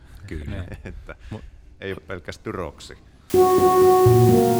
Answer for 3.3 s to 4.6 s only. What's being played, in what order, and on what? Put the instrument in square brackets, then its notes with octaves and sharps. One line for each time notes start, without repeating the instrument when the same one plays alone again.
[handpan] F#4
F#4
F#4
A#2
A#3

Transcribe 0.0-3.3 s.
Kyllä. että ei ole pelkästään tyroksi.